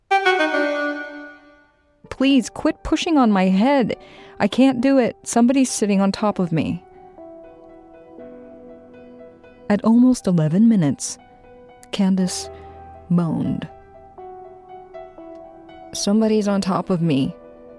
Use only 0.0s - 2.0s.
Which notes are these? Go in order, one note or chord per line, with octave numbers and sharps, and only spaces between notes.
G4
F#4
D#4
D4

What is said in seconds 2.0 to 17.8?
Please quit pushing on my head. I can't do it. Somebody's sitting on top of me. At almost 11 minutes, Candace moaned Somebody's on top of me.